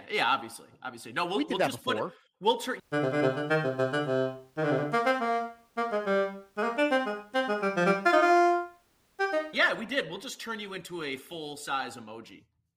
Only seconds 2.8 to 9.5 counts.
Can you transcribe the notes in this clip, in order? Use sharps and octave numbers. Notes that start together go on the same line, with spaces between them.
D3
C3
D3
C3
D3
D#3
C3
C3
D3
C3
D#3
D3
C3
D3
A#3
C4
A#3
A#3
G#3
G3
G#3
A#3
D4
C4
G#3
C4
G#3
G3
F3
G3
F4
D#4
F4
G4
D#4